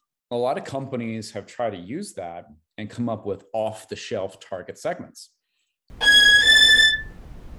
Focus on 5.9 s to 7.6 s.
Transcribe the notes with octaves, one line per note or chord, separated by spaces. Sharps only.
G#6
A6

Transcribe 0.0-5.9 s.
A lot of companies have tried to use that and come up with off the shelf target segments.